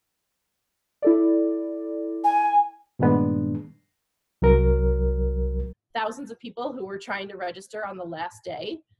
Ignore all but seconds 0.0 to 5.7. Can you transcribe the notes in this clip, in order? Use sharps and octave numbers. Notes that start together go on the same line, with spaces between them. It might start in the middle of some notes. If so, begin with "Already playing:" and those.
E4 A4 D5
G#5
G2 A#2 D#3 G#3 B3 D4
C2 F#3 A#4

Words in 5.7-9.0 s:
thousands of people who were trying to register on the last day